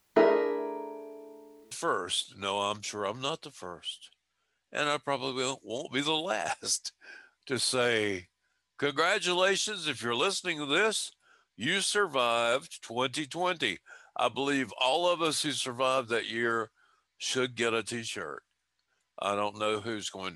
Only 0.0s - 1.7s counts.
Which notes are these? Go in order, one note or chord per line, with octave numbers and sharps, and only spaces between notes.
A3 D4 E4 G#4 A#4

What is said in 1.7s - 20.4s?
first. No, I'm sure I'm not the first and I probably won't be the last to say, Congratulations, if you're listening to this, you survived 2020. I believe all of us who survived that year should get a t shirt. I don't know who's going